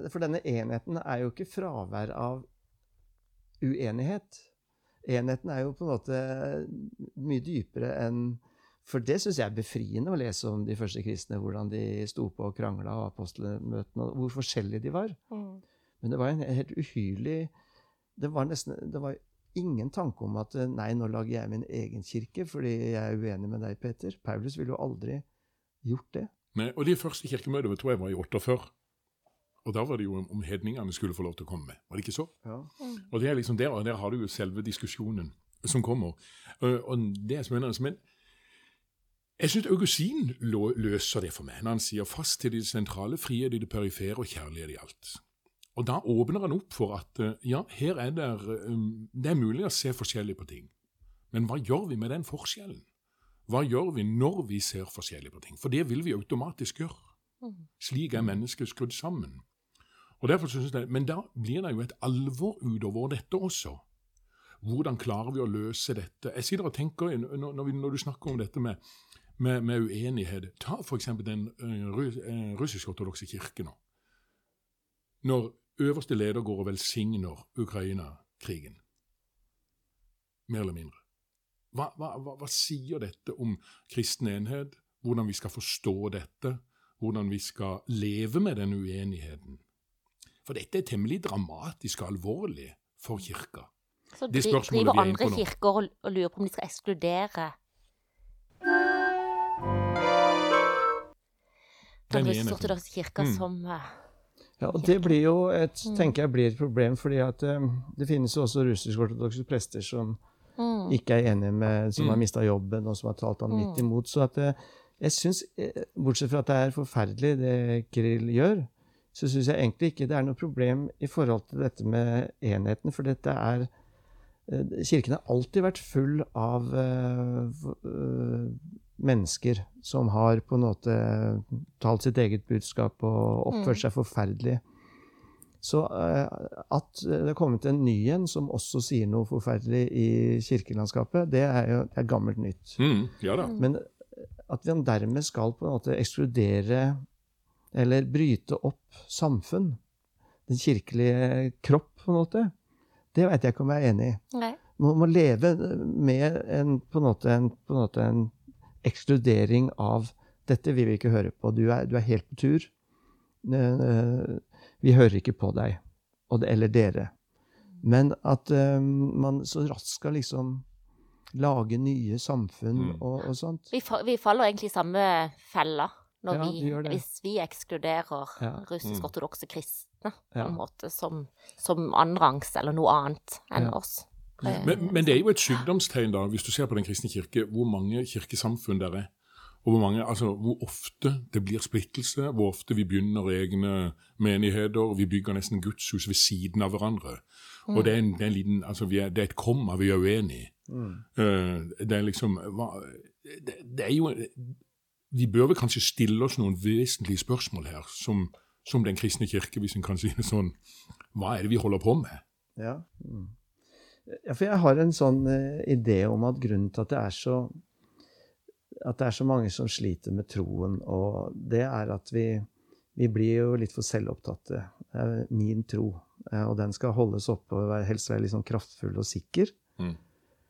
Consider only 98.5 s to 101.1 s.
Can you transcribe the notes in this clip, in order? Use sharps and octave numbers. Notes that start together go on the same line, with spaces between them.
D4 F4 F#4 G6
A5
G1 F3 B5
D#4 B4 D5 F5
A#4 C5 C#6 E6 G6